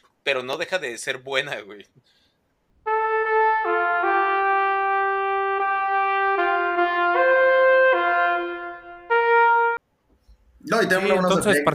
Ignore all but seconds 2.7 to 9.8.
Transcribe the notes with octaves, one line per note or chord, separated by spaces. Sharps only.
A4
A4
F4
G4
G4
F4
F4
C5
F4
A#4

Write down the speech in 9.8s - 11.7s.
No, y Sí, tiene unos entonces efectos.